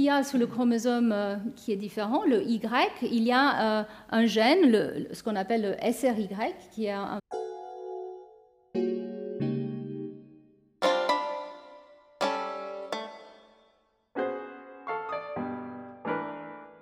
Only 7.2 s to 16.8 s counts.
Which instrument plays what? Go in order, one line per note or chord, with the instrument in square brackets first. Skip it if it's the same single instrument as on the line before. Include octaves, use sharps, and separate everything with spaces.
[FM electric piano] F#4 A4 B4 F5 F#5 G#5
G3 A#3 F4 F#4 G#4 C#5
C#3 G3 G#3 A#3 D#4 G4
[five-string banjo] G3 C4 D4 F4
D4 B5
G3 C#4 A4
A3
[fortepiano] B3 C#4 F#4 G#4 C5
A4 F5 C#6
D5 D#6
G2 B2 G3
E3 A3 D4 A#4 B4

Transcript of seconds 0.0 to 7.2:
y a sur le chromosome euh, qui est différent? Le Y, il y a un gène, ce qu'on appelle le SRY, qui est un